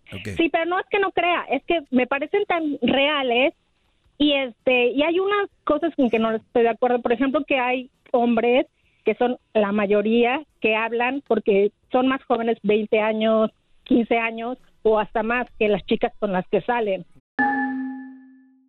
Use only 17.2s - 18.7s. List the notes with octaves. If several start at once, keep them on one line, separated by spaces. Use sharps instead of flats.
C4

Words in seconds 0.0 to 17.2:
Sí, pero no es que no crea, es que me parecen tan reales Y este, y hay unas cosas con que no estoy de acuerdo. Por ejemplo, que hay hombres que son la mayoría que hablan porque son más jóvenes, 20 años, 15 años o hasta más que las chicas con las que salen.